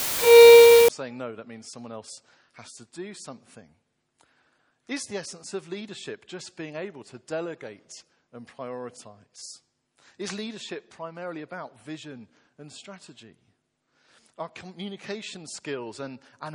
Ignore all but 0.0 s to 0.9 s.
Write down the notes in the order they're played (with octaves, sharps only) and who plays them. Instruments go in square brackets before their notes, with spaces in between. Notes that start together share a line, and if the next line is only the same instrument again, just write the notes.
[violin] A#4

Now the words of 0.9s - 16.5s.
saying no, that means someone else has to do something. Is the essence of leadership just being able to delegate and prioritize? Is leadership primarily about vision and strategy? Are communication skills and, and